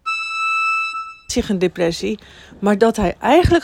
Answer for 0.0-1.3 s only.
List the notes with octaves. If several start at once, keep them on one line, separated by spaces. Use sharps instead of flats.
E6